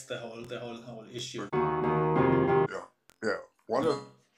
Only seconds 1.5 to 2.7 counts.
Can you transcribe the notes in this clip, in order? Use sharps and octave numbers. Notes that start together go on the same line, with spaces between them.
D#2 D#3 F#4
D#2 D#3
F2 C3 D#3 F4
F4
C3 D#3 F4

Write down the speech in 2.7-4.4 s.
Yeah, yeah. One of